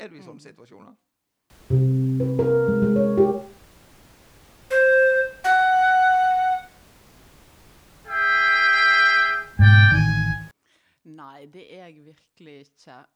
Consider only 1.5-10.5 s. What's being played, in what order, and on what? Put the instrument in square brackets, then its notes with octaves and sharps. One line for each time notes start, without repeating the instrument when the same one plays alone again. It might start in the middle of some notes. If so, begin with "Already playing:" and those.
[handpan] C3
B4
A#4
G#3
G#3
C#5
G4
[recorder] C5
F#5
[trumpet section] G#4 E5 G5
[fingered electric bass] G#2 B2 [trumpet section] D5 G5
[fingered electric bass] A1 D#3 [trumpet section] G#5